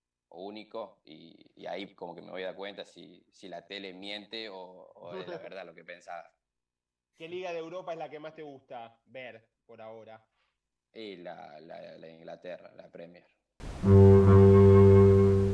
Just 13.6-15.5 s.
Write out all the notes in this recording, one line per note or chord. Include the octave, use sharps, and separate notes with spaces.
G2
G2